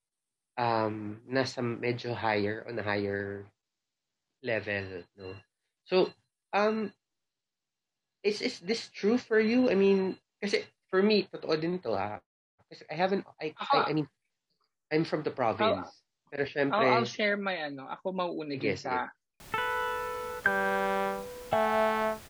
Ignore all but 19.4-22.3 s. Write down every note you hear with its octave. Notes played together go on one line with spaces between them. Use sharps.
A4 B4
G3 B4 G6
A3 E5 F#5 G#5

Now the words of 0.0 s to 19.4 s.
um, nasa medyo higher, on a higher level, no? So, um, is, is this true for you? I mean, kasi for me, totoo din to, ah. Kasi I haven't, I, I, I mean, I'm from the province. I'll, pero syempre... I'll, I'll share my ano, ako mauuna yes, sa, yes.